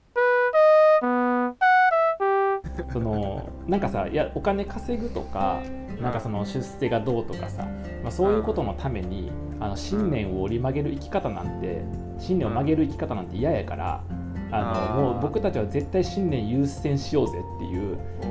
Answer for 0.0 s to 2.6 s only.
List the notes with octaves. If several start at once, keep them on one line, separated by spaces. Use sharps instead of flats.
B4
D#5
B3
F#5
E5
G4